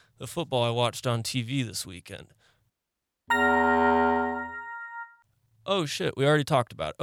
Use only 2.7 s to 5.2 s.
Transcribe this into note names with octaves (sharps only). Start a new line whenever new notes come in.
E2 A#5 F6 A#6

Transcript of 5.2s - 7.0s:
Oh shit, we already talked about it.